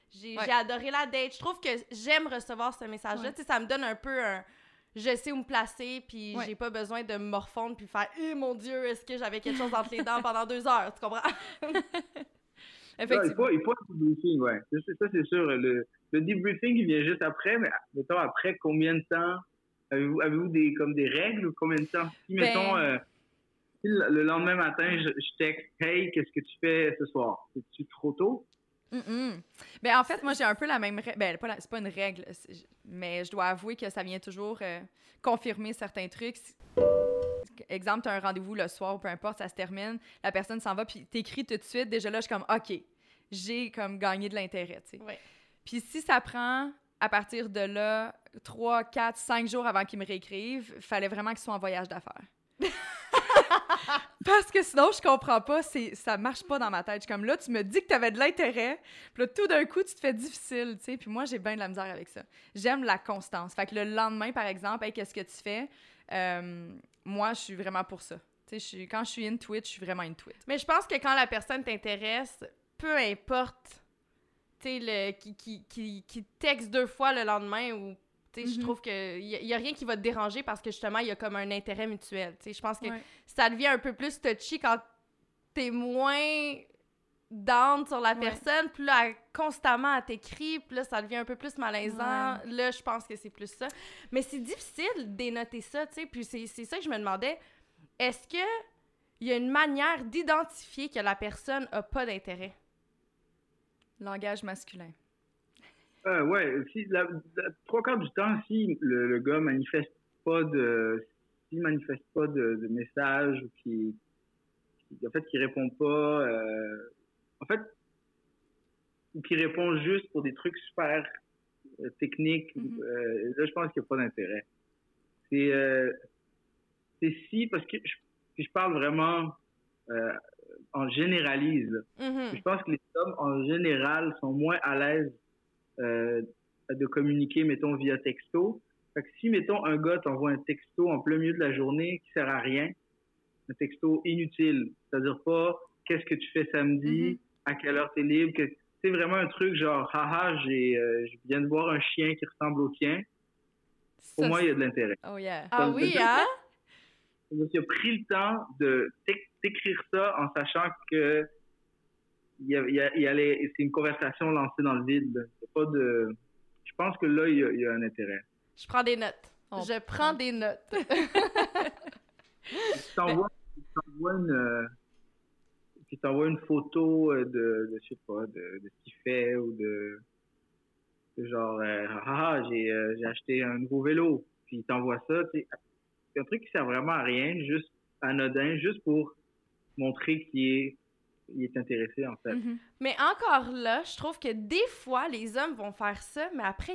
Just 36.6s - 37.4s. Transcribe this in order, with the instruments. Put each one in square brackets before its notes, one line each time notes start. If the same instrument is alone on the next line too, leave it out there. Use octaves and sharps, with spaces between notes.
[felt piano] B4 D5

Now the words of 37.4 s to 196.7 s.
Exemple, tu as un rendez-vous le soir ou peu importe, ça se termine, la personne s'en va, puis t'écris tout de suite. Déjà là, je suis comme, OK, j'ai comme gagné de l'intérêt, tu sais. Ouais. Puis si ça prend à partir de là 3, 4, 5 jours avant qu'ils me réécrivent, fallait vraiment qu'ils soient en voyage d'affaires. Parce que sinon, je comprends pas, c'est, ça marche pas dans ma tête. Comme là, tu me dis que t'avais de l'intérêt, puis là, tout d'un coup, tu te fais difficile, tu sais. Puis moi, j'ai bien de la misère avec ça. J'aime la constance. Fait que le lendemain, par exemple, hey, qu'est-ce que tu fais? Euh, moi, je suis vraiment pour ça. Tu sais, quand je suis in tweet, je suis vraiment in tweet. Mais je pense que quand la personne t'intéresse, peu importe, tu sais, qui, qui, qui, qui texte deux fois le lendemain ou. Je Mhm. trouve qu'il y, a- a rien qui va te déranger parce que justement, il y a comme un intérêt mutuel. Je pense que Ouais. ça devient un peu plus touchy quand t'es moins down sur la Ouais. personne, puis là, elle- constamment, elle t'écrit, puis là, ça devient un peu plus malaisant. Là, je pense que c'est plus ça. Mais c'est difficile d'énoter ça, tu sais, puis c'est c'est ça que je me demandais. Est-ce que il y a une manière d'identifier que la personne a pas d'intérêt? Langage masculin. Euh, ouais, si la, la- trois quarts du temps, si le, le gars manifeste pas de, s'il manifeste pas de, de message ou qui, en fait, qui répond pas, euh, en fait, ou qui répond juste pour des trucs super euh, techniques, euh, là, je pense qu'il n'y a pas d'intérêt. C'est, euh, c'est si, parce que je, puis je parle vraiment euh, en généralise. Mhm. Je pense que les hommes, en général, sont moins à l'aise de communiquer, mettons, via texto. Fait que si, mettons, un gars t'envoie un texto en plein milieu de la journée qui sert à rien, un texto inutile, c'est-à-dire pas qu'est-ce que tu fais samedi, à quelle heure t'es libre, que c'est vraiment un truc genre, haha, j'ai, euh, je viens de voir un chien qui ressemble au tien. Pour Ça, moi, il y a de l'intérêt. Oh yeah. Ah oui, hein? Donc, il a pris le temps de t'éc- t'écrire ça en sachant que il y a, il y a- il y allait, c'est une conversation lancée dans le vide. C'est pas de, je pense que là, il y a, il y a un intérêt. Je prends des notes. On je prends des notes. Tu t'envoies, tu t'envoies une, euh, tu t'envoies une photo euh, de, de, je sais pas, de, de ce qu'il fait ou de, de genre, euh, ah, ah, j'ai, euh, j'ai acheté un nouveau vélo. Puis il t'envoie ça, tu sais. C'est un truc qui sert vraiment à rien, juste anodin, juste pour montrer qu'il est, il est intéressé, en fait. Mhm. Mais encore là, je trouve que des fois, les hommes vont faire ça, mais après,